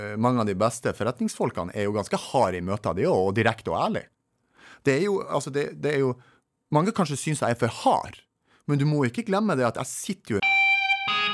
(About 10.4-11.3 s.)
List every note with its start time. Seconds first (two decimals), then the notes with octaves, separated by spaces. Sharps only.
10.43 G5
11.08 G#3